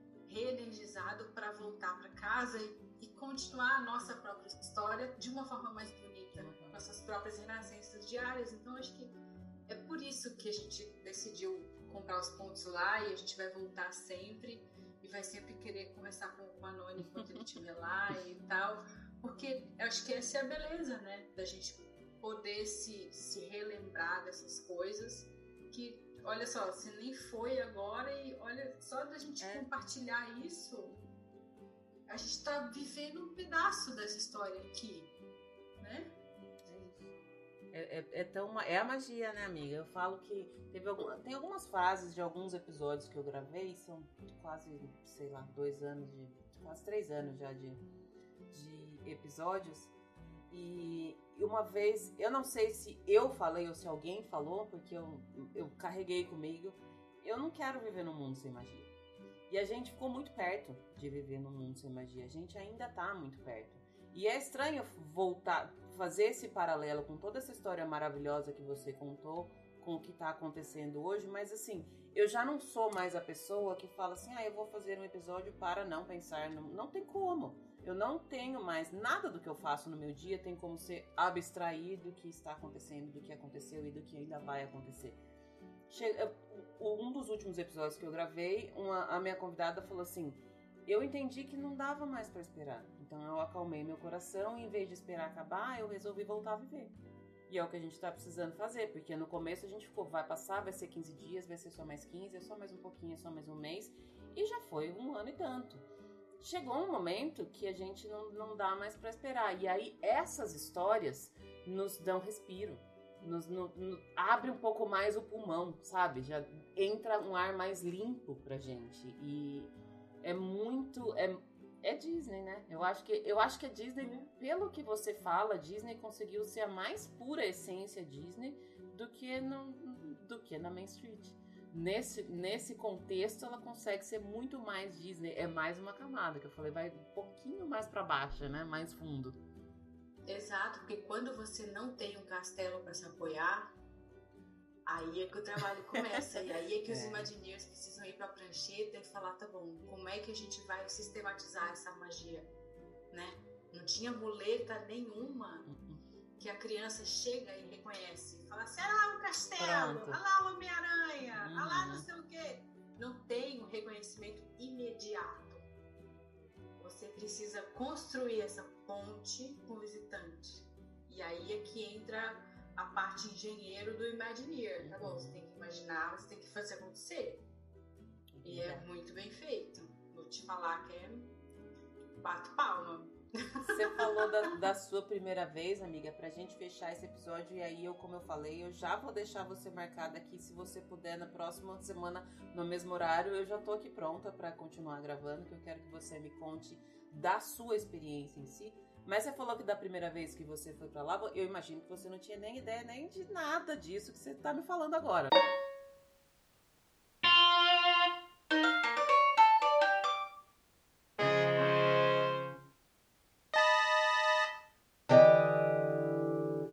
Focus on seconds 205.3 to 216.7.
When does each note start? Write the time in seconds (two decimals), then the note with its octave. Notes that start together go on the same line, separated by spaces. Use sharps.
205.32 C#5 A#5
207.24 F4
208.51 D#4
208.63 F5
208.83 A#3
208.97 D5
209.09 C#5
209.37 A4
209.62 D5
209.81 G4
210.04 D6
211.19 C#3 F3 G#3 G#4
211.58 C#4 C5
213.54 D#5 A5 B5
215.09 D3 E3 G4 D#5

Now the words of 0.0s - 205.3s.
reenergizado para voltar para casa e, e, continuar a nossa própria história de uma forma mais bonita, nossas próprias renascenças diárias. Então, acho que é por isso que a gente decidiu comprar os pontos lá e a gente vai voltar sempre e vai sempre querer conversar com, com a Noni enquanto ele estiver lá e tal, porque acho que essa é a beleza, né, da gente poder se, se relembrar dessas coisas que, olha só, você nem foi agora e olha, só da gente é. compartilhar isso, a gente está vivendo um pedaço dessa história aqui, né? É, é, é, tão, é a magia, né, amiga? Eu falo que teve tem algumas frases de alguns episódios que eu gravei, são quase, sei lá, dois anos de. quase três anos já de, de episódios. E uma vez, eu não sei se eu falei ou se alguém falou, porque eu, eu carreguei comigo, eu não quero viver num mundo sem magia. E a gente ficou muito perto de viver num mundo sem magia. A gente ainda tá muito perto. E é estranho voltar, fazer esse paralelo com toda essa história maravilhosa que você contou com o que está acontecendo hoje, mas assim, eu já não sou mais a pessoa que fala assim, ah, eu vou fazer um episódio para não pensar, no... não tem como. Eu não tenho mais nada do que eu faço no meu dia tem como ser abstraído do que está acontecendo, do que aconteceu e do que ainda vai acontecer. Um dos últimos episódios que eu gravei, uma, a minha convidada falou assim: eu entendi que não dava mais para esperar. Então eu acalmei meu coração e em vez de esperar acabar, eu resolvi voltar a viver. E é o que a gente está precisando fazer, porque no começo a gente ficou, vai passar, vai ser 15 dias, vai ser só mais 15, é só mais um pouquinho, é só mais um mês, e já foi um ano e tanto. Chegou um momento que a gente não, não dá mais para esperar, e aí essas histórias nos dão respiro, nos, no, no, abre um pouco mais o pulmão, sabe? Já entra um ar mais limpo pra gente, e é muito. É, é Disney, né? Eu acho que eu acho que a Disney, pelo que você fala, Disney conseguiu ser a mais pura essência Disney do que no, do que na Main Street. Nesse, nesse contexto, ela consegue ser muito mais Disney. É mais uma camada que eu falei, vai um pouquinho mais para baixo, né? Mais fundo. Exato, porque quando você não tem um castelo para se apoiar, Aí é que o trabalho começa, e aí é que os é. Imagineers precisam ir para a prancheta e falar: tá bom, como é que a gente vai sistematizar essa magia? Né? Não tinha muleta nenhuma uhum. que a criança chega e reconhece. Fala assim: olha lá o castelo, olha lá o Homem-Aranha, olha lá não uhum. sei o quê. Não tem um reconhecimento imediato. Você precisa construir essa ponte com o visitante. E aí é que entra a parte engenheiro do Imagineer, tá bom? Você tem que imaginar, você tem que fazer acontecer. E é muito bem feito. Vou te falar que é bato palma. Você falou da, da, sua primeira vez, amiga, pra gente fechar esse episódio. E aí, eu, como eu falei, eu já vou deixar você marcada aqui. Se você puder, na próxima semana, no mesmo horário, eu já tô aqui pronta para continuar gravando. Que eu quero que você me conte da sua experiência em si. Mas você falou que da primeira vez que você foi para lá, eu imagino que você não tinha nem ideia nem de nada disso que você está me falando agora,